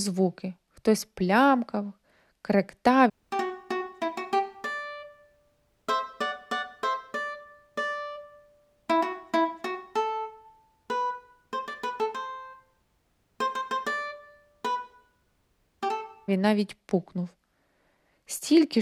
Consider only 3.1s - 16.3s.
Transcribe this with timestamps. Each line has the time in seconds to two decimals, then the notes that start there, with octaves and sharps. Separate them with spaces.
3.32 G4
3.39 F#4
3.70 F#4
4.02 E4
4.17 F#4
4.33 G4
4.64 D5
5.88 C5 E5
6.20 D5 F#5
6.51 D5 F#5
6.83 C5 E5
7.14 D5
7.77 D5
8.89 E4
9.02 F#4
9.34 E4
9.64 F#4
9.95 A4
10.90 B4
11.53 C5
11.68 D5
11.83 B4
12.00 A4
12.14 C5
13.40 C5
13.55 C5
13.71 C5
13.86 D5
14.64 B4
15.83 G4
15.90 A4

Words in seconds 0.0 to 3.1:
звуки. Хтось плямкав, кректав